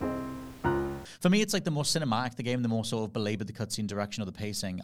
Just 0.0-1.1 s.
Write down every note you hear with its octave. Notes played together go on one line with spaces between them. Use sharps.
C2 C4 G#4 D#5
C#2 F4 A#5 F#6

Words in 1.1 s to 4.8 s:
For me, it's like the more cinematic the game, the more sort of belabored the cutscene direction or the pacing.